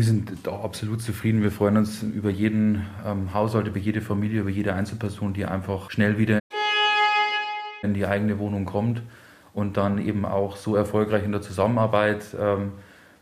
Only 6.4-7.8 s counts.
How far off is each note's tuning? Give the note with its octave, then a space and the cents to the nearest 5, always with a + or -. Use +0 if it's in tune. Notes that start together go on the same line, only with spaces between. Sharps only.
G#4 +15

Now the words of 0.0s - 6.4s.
sind da absolut zufrieden. Wir freuen uns über jeden ähm, Haushalt, über jede Familie, über jede Einzelperson, die einfach schnell wieder